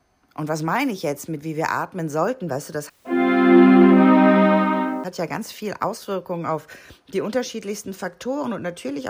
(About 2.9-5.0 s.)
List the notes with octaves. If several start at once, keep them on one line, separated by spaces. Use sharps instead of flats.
G3 C4 F4
D#4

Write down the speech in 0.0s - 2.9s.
Und was meine ich jetzt mit wie wir atmen sollten? Weißt du, das